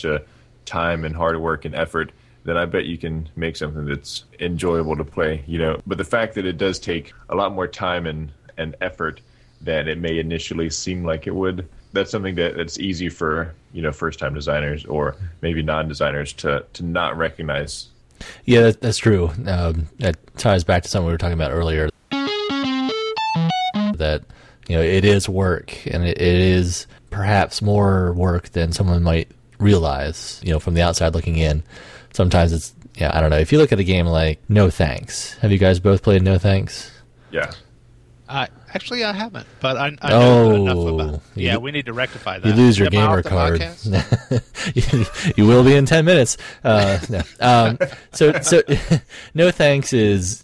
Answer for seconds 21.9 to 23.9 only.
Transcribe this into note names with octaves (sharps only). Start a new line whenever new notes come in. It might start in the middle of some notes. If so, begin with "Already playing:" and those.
C#4
G#4
C#4
C4
A4
A5
E3
F#5
G#3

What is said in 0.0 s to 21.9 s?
of time and hard work and effort, then I bet you can make something that's enjoyable to play. You know, but the fact that it does take a lot more time and and effort than it may initially seem like it would. That's something that, that's easy for you know first time designers or maybe non designers to to not recognize. Yeah, that, that's true. Um, that ties back to something we were talking about earlier.